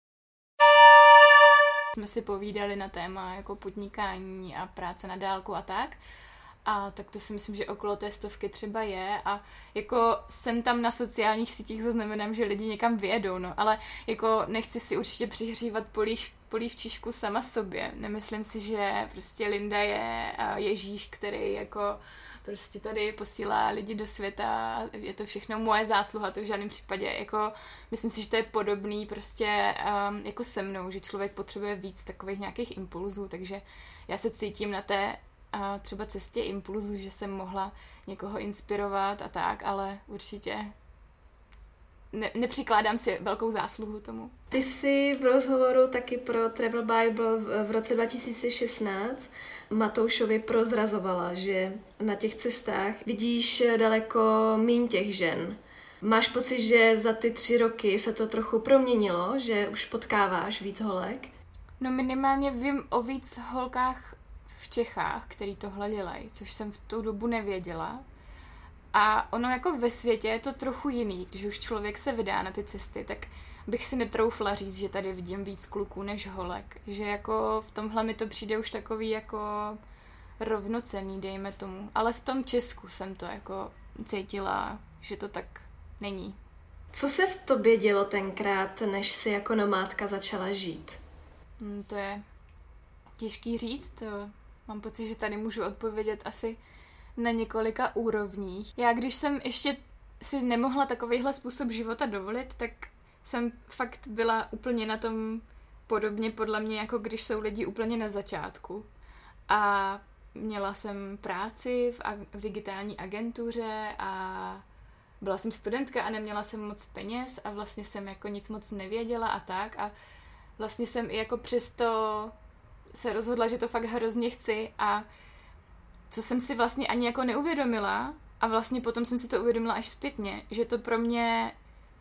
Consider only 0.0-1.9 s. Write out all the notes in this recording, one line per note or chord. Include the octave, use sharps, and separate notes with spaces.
D5 A#5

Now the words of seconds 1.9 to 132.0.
jsme si povídali na téma jako podnikání a práce na dálku a tak. A tak to si myslím, že okolo té stovky třeba je. A jako jsem tam na sociálních sítích zaznamenám, že lidi někam vyjedou, no, ale jako nechci si určitě přihřívat polív, polívčišku sama sobě. Nemyslím si, že prostě Linda je Ježíš, který jako prostě tady posílá lidi do světa, je to všechno moje zásluha, to v žádném případě, jako myslím si, že to je podobný prostě um, jako se mnou, že člověk potřebuje víc takových nějakých impulzů, takže já se cítím na té uh, třeba cestě impulzů, že jsem mohla někoho inspirovat a tak, ale určitě ne, nepřikládám si velkou zásluhu tomu. Ty jsi v rozhovoru taky pro Travel Bible v, roce 2016 Matoušovi prozrazovala, že na těch cestách vidíš daleko míň těch žen. Máš pocit, že za ty tři roky se to trochu proměnilo, že už potkáváš víc holek? No minimálně vím o víc holkách v Čechách, který to dělají, což jsem v tu dobu nevěděla. A ono jako ve světě je to trochu jiný, když už člověk se vydá na ty cesty, tak bych si netroufla říct, že tady vidím víc kluků než holek. Že jako v tomhle mi to přijde už takový jako rovnocený, dejme tomu. Ale v tom Česku jsem to jako cítila, že to tak není. Co se v tobě dělo tenkrát, než si jako nomádka začala žít? Hmm, to je těžký říct. Mám pocit, že tady můžu odpovědět asi na několika úrovních. Já když jsem ještě si nemohla takovýhle způsob života dovolit, tak jsem fakt byla úplně na tom podobně podle mě, jako když jsou lidi úplně na začátku. A měla jsem práci v, ag- v digitální agentuře a byla jsem studentka a neměla jsem moc peněz a vlastně jsem jako nic moc nevěděla a tak a vlastně jsem i jako přesto se rozhodla, že to fakt hrozně chci a co jsem si vlastně ani jako neuvědomila a vlastně potom jsem si to uvědomila až zpětně, že to pro mě